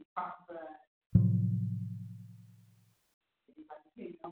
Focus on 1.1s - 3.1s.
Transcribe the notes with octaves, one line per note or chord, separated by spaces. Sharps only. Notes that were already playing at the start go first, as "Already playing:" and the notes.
A2 C3 F3 F#3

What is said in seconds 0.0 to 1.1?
was prophesying,